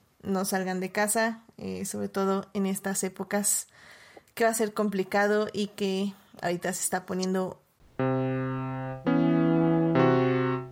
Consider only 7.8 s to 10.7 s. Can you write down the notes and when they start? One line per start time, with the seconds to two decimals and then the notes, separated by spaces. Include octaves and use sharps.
7.99 C3
9.06 E3 B3 C#4
9.95 C3 F#4